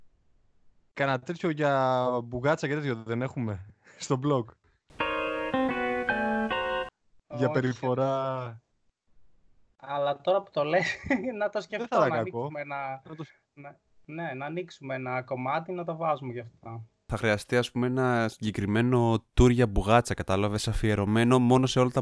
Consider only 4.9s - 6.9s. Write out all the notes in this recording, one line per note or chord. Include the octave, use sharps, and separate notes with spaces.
D#4 A#4 C5 C#5
C4
B3 F#4 B4
A3 D5 G#5 G6
F#4 C5 A#5